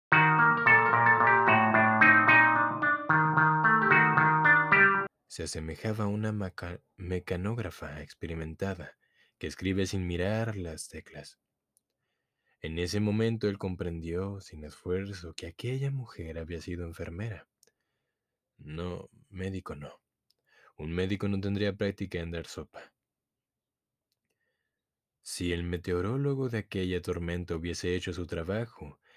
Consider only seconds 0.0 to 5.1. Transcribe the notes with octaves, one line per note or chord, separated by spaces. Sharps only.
D#3 F#4
A#3
A#4
A#2 A4
A#4
A#2
A4
A#2
G4
A2 F#4
A2 D4
C4 D#4
A#2 D#4
D4
D4
D#3
D#3
A3
G4
D#3 F#4
D#3
D4
G3 G4